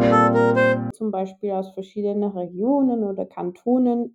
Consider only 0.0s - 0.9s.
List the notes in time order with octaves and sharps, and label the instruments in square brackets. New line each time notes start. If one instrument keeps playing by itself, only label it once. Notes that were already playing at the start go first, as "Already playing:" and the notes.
Already playing: [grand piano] A#2 G3 C4
[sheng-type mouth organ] A4
A#4
C5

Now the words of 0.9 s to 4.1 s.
zum Beispiel aus verschiedenen Regionen oder Kantonen